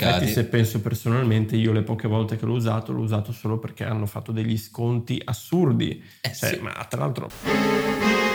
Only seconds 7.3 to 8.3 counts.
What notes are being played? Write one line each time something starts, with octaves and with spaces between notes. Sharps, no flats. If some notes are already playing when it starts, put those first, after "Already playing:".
D3 G#3 C4 C#4 G#4 A4
G3 A3 A#3 F#4 G#4 C5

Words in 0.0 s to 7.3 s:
In effetti se penso personalmente, io le poche volte che l'ho usato, l'ho usato solo perché hanno fatto degli sconti assurdi, eh cioè, sì. ma tra l'altro